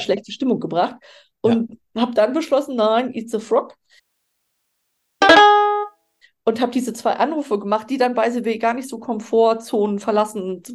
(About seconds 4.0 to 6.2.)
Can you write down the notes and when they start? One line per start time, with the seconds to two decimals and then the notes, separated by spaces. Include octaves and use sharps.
5.22 G4
5.29 E4
5.36 G#4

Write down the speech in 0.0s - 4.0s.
schlechte Stimmung gebracht und habe dann beschlossen, nein, it's a frog.